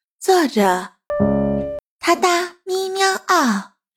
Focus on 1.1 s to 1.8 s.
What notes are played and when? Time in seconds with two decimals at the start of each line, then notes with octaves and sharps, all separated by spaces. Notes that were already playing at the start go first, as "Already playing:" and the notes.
Already playing: D5
1.20 C#2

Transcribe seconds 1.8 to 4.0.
哒哒咪喵嗷，